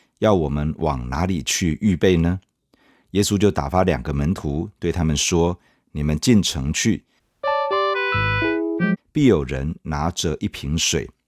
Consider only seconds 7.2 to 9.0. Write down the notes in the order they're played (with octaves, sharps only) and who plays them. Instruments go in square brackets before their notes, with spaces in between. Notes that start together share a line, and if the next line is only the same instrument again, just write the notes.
[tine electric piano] C#5 A5 [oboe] D5
[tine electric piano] G4 C6 [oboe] D5
[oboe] B4
[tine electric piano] G#1 G#2 E6
E4 G#4
[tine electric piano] F3 F#3 G#3 [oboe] G4